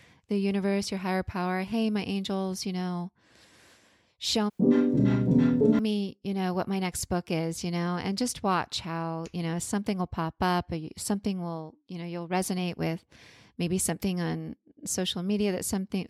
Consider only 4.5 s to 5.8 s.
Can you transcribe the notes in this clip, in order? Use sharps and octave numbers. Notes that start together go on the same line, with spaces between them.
F#3 B3 D4 G4
C#2 B2 G3
E2 C#3 F#3 B3
A3 D4 A4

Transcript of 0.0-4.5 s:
the universe, your higher power, hey, my angels, you know, show